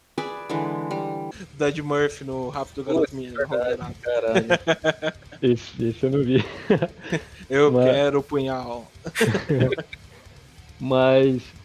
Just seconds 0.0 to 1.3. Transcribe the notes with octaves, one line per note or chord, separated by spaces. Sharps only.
G#4 B4 D5 E5
D3 E3 G#3
G3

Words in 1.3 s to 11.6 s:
do Ed Murphy no Rápido Garoto Menino. Caralho. esse, esse eu não vi. eu Mas... quero o punhal. Mas